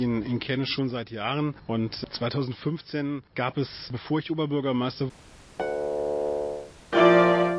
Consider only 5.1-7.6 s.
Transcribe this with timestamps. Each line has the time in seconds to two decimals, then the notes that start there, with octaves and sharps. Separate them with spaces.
5.60 D2 F#5
6.93 A#2 F3 E4 F4 G4 D5